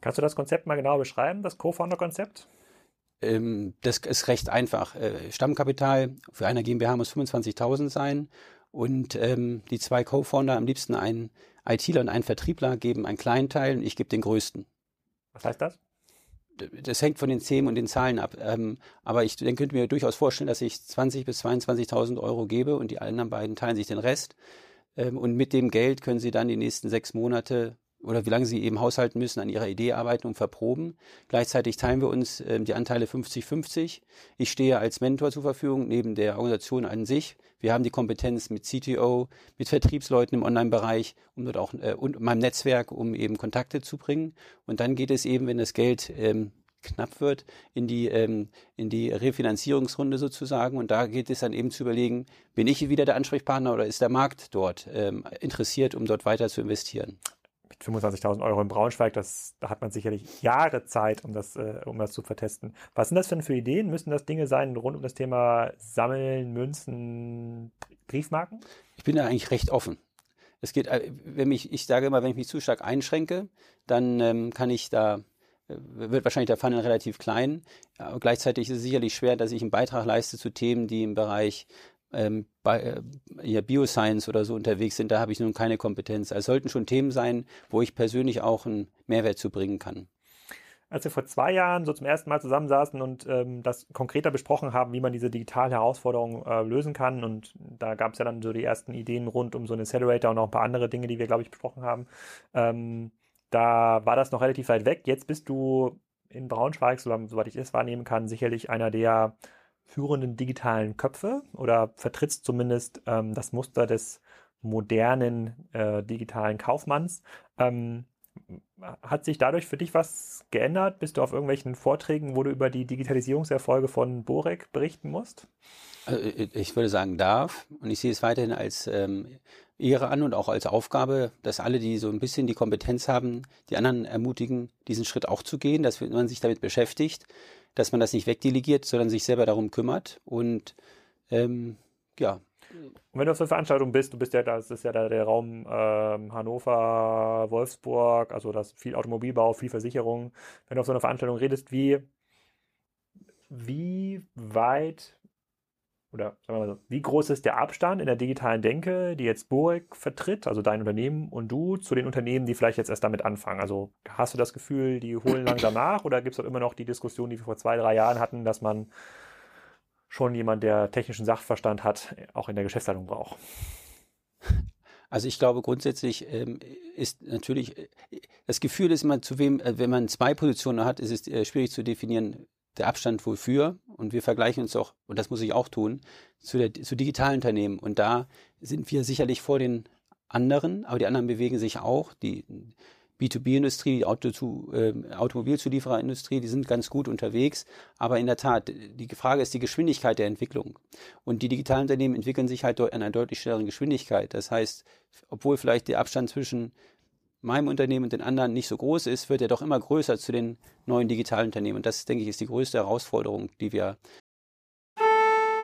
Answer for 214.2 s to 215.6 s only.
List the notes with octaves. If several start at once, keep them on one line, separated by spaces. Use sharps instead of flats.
A4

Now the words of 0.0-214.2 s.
Kannst du das Konzept mal genau beschreiben, das Co-Founder-Konzept? Ähm, das ist recht einfach. Äh, Stammkapital für eine GmbH muss 25.000 sein und ähm, die zwei Co-Founder, am liebsten ein ITler und ein Vertriebler, geben einen kleinen Teil und ich gebe den größten. Was heißt das? Das hängt von den Themen und den Zahlen ab. Ähm, aber ich dann könnte mir durchaus vorstellen, dass ich 20 bis 22.000 Euro gebe und die anderen beiden teilen sich den Rest. Ähm, und mit dem Geld können sie dann die nächsten sechs Monate oder wie lange sie eben haushalten müssen, an ihrer Idee arbeiten und verproben. Gleichzeitig teilen wir uns äh, die Anteile 50-50. Ich stehe als Mentor zur Verfügung, neben der Organisation an sich. Wir haben die Kompetenz mit CTO, mit Vertriebsleuten im Online-Bereich und auch äh, und meinem Netzwerk, um eben Kontakte zu bringen. Und dann geht es eben, wenn das Geld ähm, knapp wird, in die, ähm, in die Refinanzierungsrunde sozusagen. Und da geht es dann eben zu überlegen, bin ich wieder der Ansprechpartner oder ist der Markt dort ähm, interessiert, um dort weiter zu investieren? Mit 25.000 Euro in Braunschweig, das, da hat man sicherlich Jahre Zeit, um das, äh, um das zu vertesten. Was sind das denn für Ideen? Müssen das Dinge sein rund um das Thema Sammeln, Münzen, Briefmarken? Ich bin da eigentlich recht offen. Es geht, äh, wenn mich, ich sage immer, wenn ich mich zu stark einschränke, dann ähm, kann ich da äh, wird wahrscheinlich der Funnel relativ klein. Aber gleichzeitig ist es sicherlich schwer, dass ich einen Beitrag leiste zu Themen, die im Bereich ähm, bei, äh, ja, Bioscience oder so unterwegs sind. Da habe ich nun keine Kompetenz. Es sollten schon Themen sein, wo ich persönlich auch einen Mehrwert zu bringen kann als wir vor zwei Jahren so zum ersten Mal zusammensaßen und ähm, das konkreter besprochen haben, wie man diese digitalen Herausforderungen äh, lösen kann. Und da gab es ja dann so die ersten Ideen rund um so einen Accelerator und auch ein paar andere Dinge, die wir, glaube ich, besprochen haben. Ähm, da war das noch relativ weit weg. Jetzt bist du in Braunschweig, soweit ich es wahrnehmen kann, sicherlich einer der führenden digitalen Köpfe oder vertrittst zumindest ähm, das Muster des modernen äh, digitalen Kaufmanns. Ähm, hat sich dadurch für dich was geändert? Bist du auf irgendwelchen Vorträgen, wo du über die Digitalisierungserfolge von Borek berichten musst? Also ich würde sagen, darf. Und ich sehe es weiterhin als ähm, Ehre an und auch als Aufgabe, dass alle, die so ein bisschen die Kompetenz haben, die anderen ermutigen, diesen Schritt auch zu gehen, dass man sich damit beschäftigt, dass man das nicht wegdelegiert, sondern sich selber darum kümmert. Und ähm, ja, und wenn du auf so einer Veranstaltung bist, du bist ja, das ist ja da der Raum ähm, Hannover, Wolfsburg, also das viel Automobilbau, viel Versicherung. Wenn du auf so einer Veranstaltung redest, wie, wie weit oder sagen wir mal so, wie groß ist der Abstand in der digitalen Denke, die jetzt Borek vertritt, also dein Unternehmen und du, zu den Unternehmen, die vielleicht jetzt erst damit anfangen? Also hast du das Gefühl, die holen langsam nach oder gibt es auch immer noch die Diskussion, die wir vor zwei, drei Jahren hatten, dass man schon jemand, der technischen Sachverstand hat, auch in der Geschäftsleitung braucht. Also ich glaube grundsätzlich ähm, ist natürlich äh, das Gefühl ist immer zu wem, äh, wenn man zwei Positionen hat, ist es äh, schwierig zu definieren, der Abstand wofür. Und wir vergleichen uns auch, und das muss ich auch tun, zu, der, zu digitalen Unternehmen. Und da sind wir sicherlich vor den anderen, aber die anderen bewegen sich auch. Die B2B-Industrie, die Auto zu, äh, Automobilzuliefererindustrie, die sind ganz gut unterwegs. Aber in der Tat, die Frage ist die Geschwindigkeit der Entwicklung. Und die digitalen Unternehmen entwickeln sich halt an einer deutlich schnelleren Geschwindigkeit. Das heißt, obwohl vielleicht der Abstand zwischen meinem Unternehmen und den anderen nicht so groß ist, wird er doch immer größer zu den neuen digitalen Unternehmen. Und das, denke ich, ist die größte Herausforderung, die wir